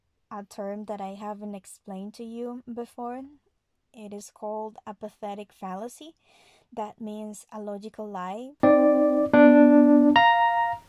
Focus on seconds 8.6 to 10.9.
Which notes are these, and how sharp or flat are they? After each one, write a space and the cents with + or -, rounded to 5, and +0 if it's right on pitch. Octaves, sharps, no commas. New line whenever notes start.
C4 +0 D#4 -10 D5 +0
B3 +0 D4 +0
F5 +0 A#5 +0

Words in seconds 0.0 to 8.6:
a term that I haven't explained to you before it is called a pathetic fallacy. That means a logical lie.